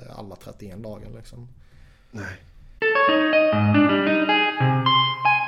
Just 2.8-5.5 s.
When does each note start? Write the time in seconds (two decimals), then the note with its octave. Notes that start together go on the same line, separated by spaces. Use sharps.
2.82 A4
2.95 C#5
3.09 D#4
3.33 D#5
3.53 G#2
3.74 D4
3.89 G3
4.07 D#4
4.29 G#4
4.60 C3
4.86 C6
5.25 G#5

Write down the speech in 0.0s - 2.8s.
alla 31 lagen liksom. Nej.